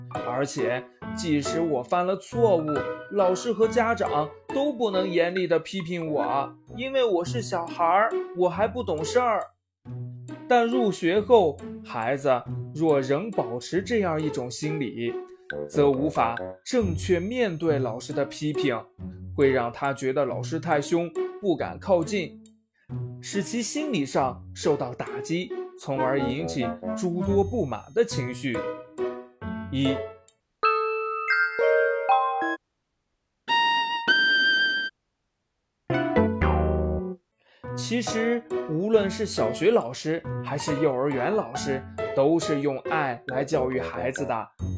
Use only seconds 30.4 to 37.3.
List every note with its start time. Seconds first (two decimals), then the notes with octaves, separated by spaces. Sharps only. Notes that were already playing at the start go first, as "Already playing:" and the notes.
30.63 A4 D#6 E6 E7
31.28 F6 G6 C7
31.59 A#4 C#5 D#5
32.09 G5 C6
32.41 E4 G#6
33.49 A#5
34.08 G6
35.90 C3 D4 E4 F4 F#5
36.16 F#2 A3 B4
36.41 D#2 F#3 G4 C5